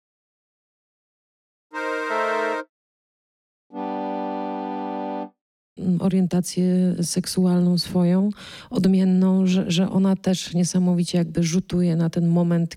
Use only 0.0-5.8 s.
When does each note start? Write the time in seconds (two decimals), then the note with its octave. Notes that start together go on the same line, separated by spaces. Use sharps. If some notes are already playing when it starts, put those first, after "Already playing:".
1.73 D#4 A#4 C5
2.10 A3 A4 E5
3.71 G3 B3 D4